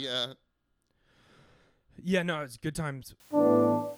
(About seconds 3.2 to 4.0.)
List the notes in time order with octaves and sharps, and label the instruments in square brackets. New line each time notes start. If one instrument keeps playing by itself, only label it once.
[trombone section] A2 E3 B3 D4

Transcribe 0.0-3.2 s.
yeah. Yeah, no, it's good times.